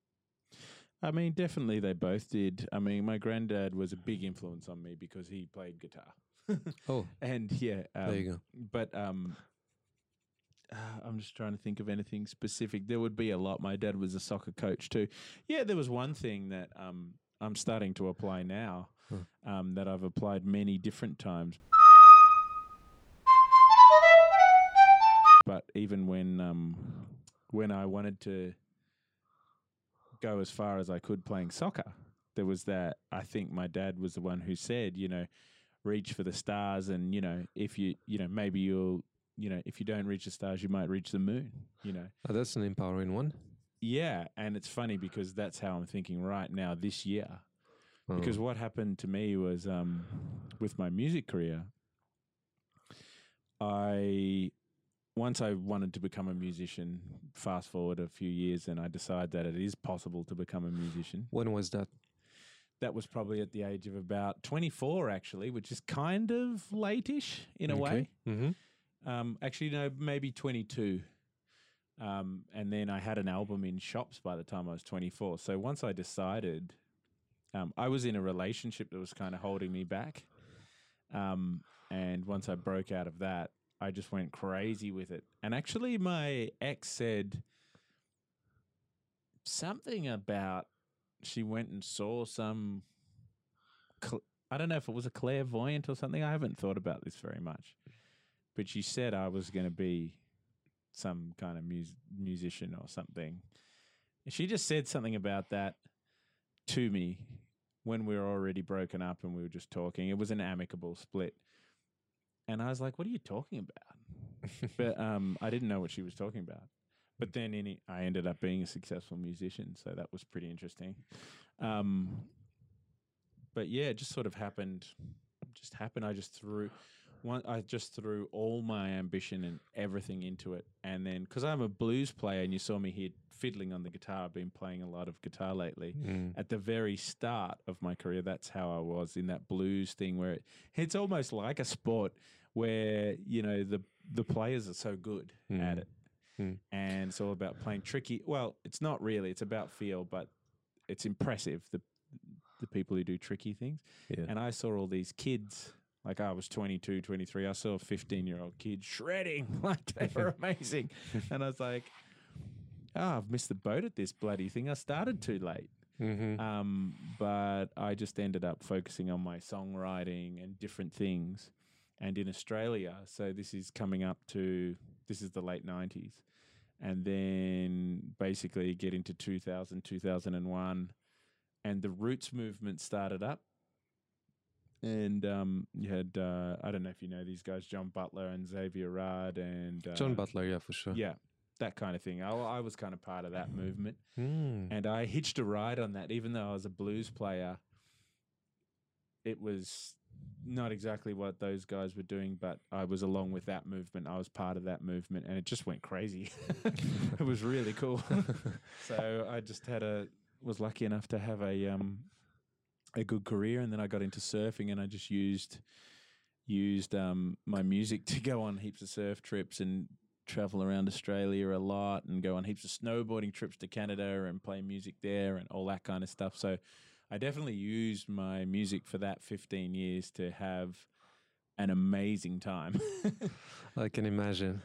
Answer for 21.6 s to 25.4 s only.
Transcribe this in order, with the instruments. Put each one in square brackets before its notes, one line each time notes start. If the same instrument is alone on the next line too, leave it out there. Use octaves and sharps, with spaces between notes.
[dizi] E6
D#6
C6
C6
A5
B5
D#5
E5
G5
F#5
G5
A5
D#6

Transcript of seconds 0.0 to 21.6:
I mean, definitely they both did. I mean, my granddad was a big influence on me because he played guitar. Oh, and yeah, um, there you go. but um, uh, I'm just trying to think of anything specific. There would be a lot. My dad was a soccer coach too. Yeah, there was one thing that um, I'm starting to apply now um, that I've applied many different times.